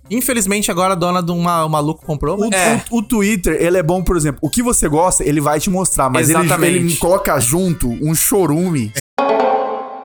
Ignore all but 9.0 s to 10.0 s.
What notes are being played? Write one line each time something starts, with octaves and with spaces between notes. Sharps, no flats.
C#4
A3
C4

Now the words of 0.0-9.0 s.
Infelizmente agora a dona de uma, um maluco comprou. O, mas- É. o- o Twitter, ele é bom, por exemplo, o que você gosta, ele vai te mostrar, mas ele, Exatamente. ele coloca junto um chorume.